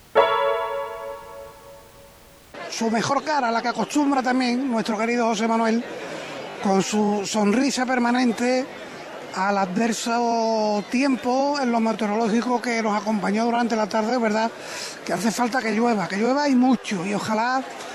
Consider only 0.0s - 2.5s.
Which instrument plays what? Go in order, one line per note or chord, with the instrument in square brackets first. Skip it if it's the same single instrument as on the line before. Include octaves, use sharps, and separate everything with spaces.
[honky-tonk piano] A4 A#4 C#5 E5 A#5 B5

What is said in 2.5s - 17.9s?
su mejor cara, la que acostumbra también nuestro querido José Manuel, con su sonrisa permanente al adverso tiempo en lo meteorológico que nos acompañó durante la tarde, ¿verdad? Que hace falta que llueva, que llueva y mucho, y ojalá